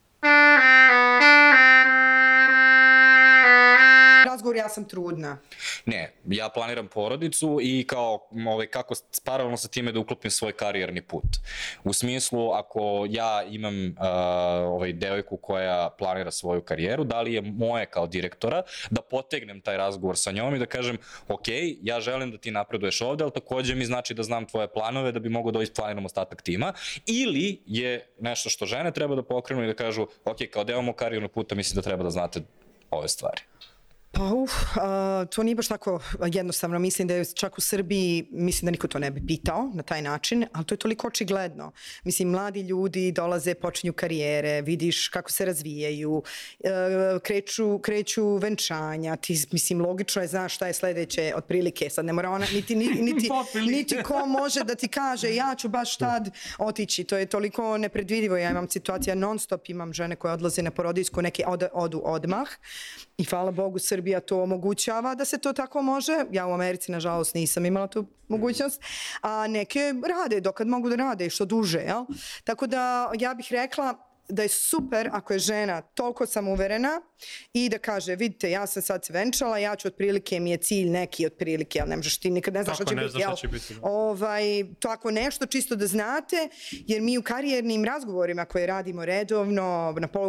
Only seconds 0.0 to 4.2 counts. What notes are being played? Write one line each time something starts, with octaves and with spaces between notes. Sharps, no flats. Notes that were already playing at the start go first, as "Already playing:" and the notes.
D4
C4
B3
D4
C4
C4
C4
B3
C4